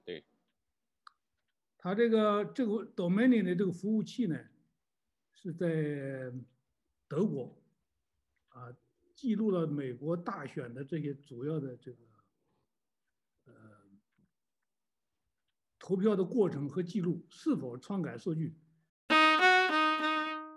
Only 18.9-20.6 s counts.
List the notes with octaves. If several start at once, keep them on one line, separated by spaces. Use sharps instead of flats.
D#4
F#4
D#4
D#4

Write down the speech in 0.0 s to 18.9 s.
对，他这个这个 Dominion 的这个服务器呢，是在德国啊，记录了美国大选的这些主要的这个呃投票的过程和记录，是否篡改数据，